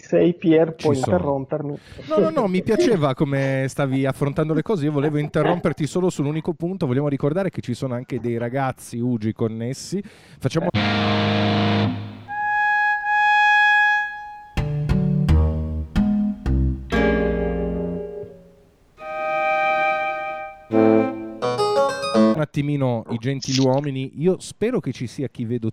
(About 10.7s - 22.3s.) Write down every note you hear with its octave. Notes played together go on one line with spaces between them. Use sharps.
G#2 A#3
G#5
G#5
D3
D3 F#3
D#2
G#3 B3
C2
A#1 F2 A3 A#3 C#4 G4 G#4 D5
D#5 G5
A2 C4
B2
G#4
C#4
C5
D#6
A2